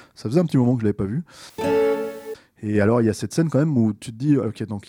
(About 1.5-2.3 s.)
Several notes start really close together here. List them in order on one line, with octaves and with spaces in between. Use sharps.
A4 A3 C#4